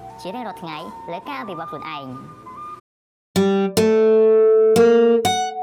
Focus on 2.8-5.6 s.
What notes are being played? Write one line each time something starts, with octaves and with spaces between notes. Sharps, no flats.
G3
A3
A#3
F#5